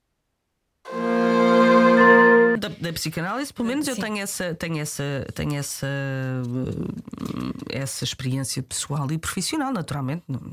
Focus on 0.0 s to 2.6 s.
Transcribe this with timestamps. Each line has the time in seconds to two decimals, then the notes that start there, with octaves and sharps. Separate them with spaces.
0.92 F3 A#3 C5
1.97 A#4 C6 A6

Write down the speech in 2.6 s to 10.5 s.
É, da, da psicanálise, pelo menos Sim. eu tenho essa, tenho essa, tenho essa, essa experiência pessoal e profissional, naturalmente.